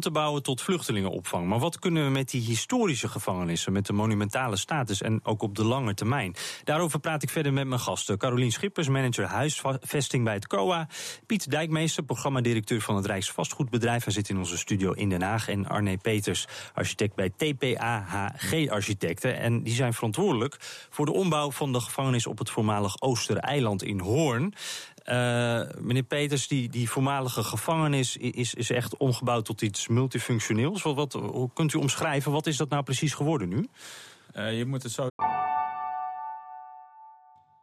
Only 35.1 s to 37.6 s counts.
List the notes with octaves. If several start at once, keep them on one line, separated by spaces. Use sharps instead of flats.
F#5 A5 D6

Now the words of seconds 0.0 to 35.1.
te bouwen tot vluchtelingenopvang. Maar wat kunnen we met die historische gevangenissen, met de monumentale status en ook op de lange termijn? Daarover praat ik verder met mijn gasten. Carolien Schippers, manager huisvesting bij het COA. Piet Dijkmeester, programmadirecteur van het Rijksvastgoedbedrijf. Hij zit in onze studio in Den Haag. En Arne Peters, architect bij TPAHG Architecten. En die zijn verantwoordelijk voor de ombouw van de gevangenis op het voormalig Oostereiland in Hoorn. Uh, meneer Peters, die, die voormalige gevangenis is, is echt omgebouwd tot iets multifunctioneels. Wat, wat, hoe kunt u omschrijven, wat is dat nou precies geworden nu? Uh, je moet het zo